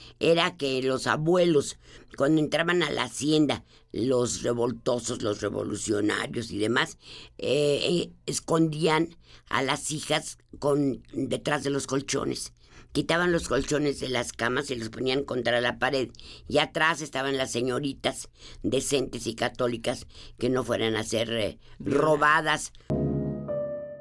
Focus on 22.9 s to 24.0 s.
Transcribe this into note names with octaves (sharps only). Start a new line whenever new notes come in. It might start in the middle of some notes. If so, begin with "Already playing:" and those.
Already playing: D2 C#3 F3 G#3 B3 D#5
D5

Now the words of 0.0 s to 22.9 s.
era que los abuelos, cuando entraban a la hacienda, los revoltosos, los revolucionarios y demás, eh, eh, escondían a las hijas con, detrás de los colchones. Quitaban los colchones de las camas y los ponían contra la pared. Y atrás estaban las señoritas decentes y católicas que no fueran a ser eh, robadas